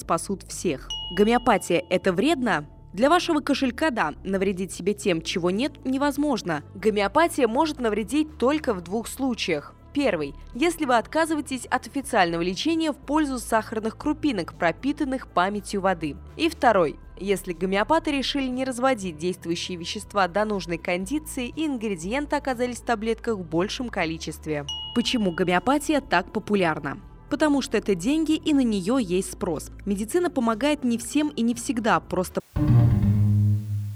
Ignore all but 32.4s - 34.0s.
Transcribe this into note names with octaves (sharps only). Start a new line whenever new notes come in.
D3
A#2
F2
G#2
G#2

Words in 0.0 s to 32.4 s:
спасут всех. Гомеопатия– это вредно? Для вашего кошелька, да, навредить себе тем, чего нет, невозможно. Гомеопатия может навредить только в двух случаях. Первый. Если вы отказываетесь от официального лечения в пользу сахарных крупинок, пропитанных памятью воды. И второй. Если гомеопаты решили не разводить действующие вещества до нужной кондиции и ингредиенты оказались в таблетках в большем количестве. Почему гомеопатия так популярна? Потому что это деньги и на нее есть спрос. Медицина помогает не всем и не всегда, просто